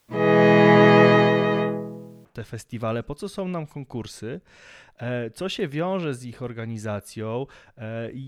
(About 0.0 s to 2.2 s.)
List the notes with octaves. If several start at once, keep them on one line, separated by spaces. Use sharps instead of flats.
B2 E3 G#3 G#4 B4 D#5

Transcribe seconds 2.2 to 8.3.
te festiwale, po co są nam konkursy, e, co się wiąże z ich organizacją, e,